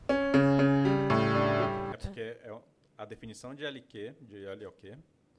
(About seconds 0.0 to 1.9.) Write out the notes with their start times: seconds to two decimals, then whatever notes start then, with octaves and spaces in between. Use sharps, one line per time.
0.09 C#4
0.34 C#3
0.59 C#3
0.85 G3
1.10 A2
1.35 D4
1.59 G3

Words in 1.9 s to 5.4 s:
É porque é a definição de LQ, de LOQ,